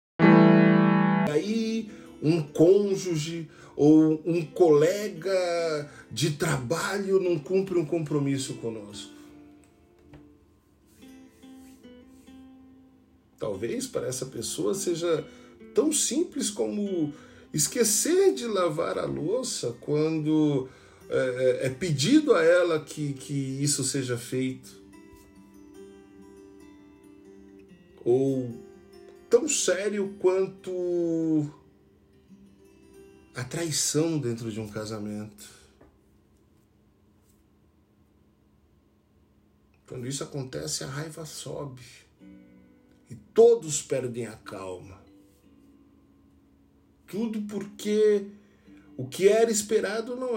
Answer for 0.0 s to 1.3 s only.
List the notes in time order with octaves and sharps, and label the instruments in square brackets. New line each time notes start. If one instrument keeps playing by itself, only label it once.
[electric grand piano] E3 G3 A3